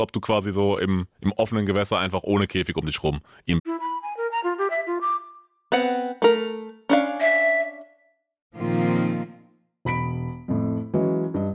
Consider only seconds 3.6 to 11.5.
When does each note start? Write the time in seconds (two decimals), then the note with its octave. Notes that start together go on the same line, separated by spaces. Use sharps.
3.66 E4
3.80 B5
4.02 G#5
4.17 A#4
4.32 A#5
4.44 F4
4.58 G4
4.70 E5
4.87 F4
5.01 D6
5.72 B3 C4 F#5
6.22 A3 A#4
6.89 C#4 D4 F5
7.21 E5
8.55 A#2 D#3 F3 A#3 C4 F4
9.85 E1 B5 B6 D7
10.48 F2 A2
10.94 E3 F#3 G#3 C#4
11.34 G2 D#5